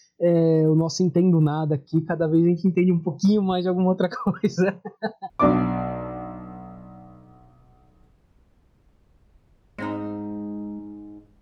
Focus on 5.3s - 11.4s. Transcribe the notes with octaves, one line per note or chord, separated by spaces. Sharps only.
B1 B2 D4 D5 D6
G#2 G#3 C4 D#4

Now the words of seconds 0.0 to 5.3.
É, o nosso entendo nada aqui, cada vez a gente entende um pouquinho mais de alguma outra coisa.